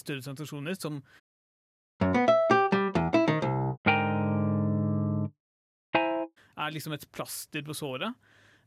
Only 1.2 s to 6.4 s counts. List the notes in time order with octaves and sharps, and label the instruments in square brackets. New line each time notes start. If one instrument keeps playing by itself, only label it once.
[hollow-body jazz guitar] F#2
B3
E5
G4
G3
E2
E4
D#3
C2
[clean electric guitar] G#2 D3 A#4 G5 G#5 A#5
E4 C5 E5 G#5 A#5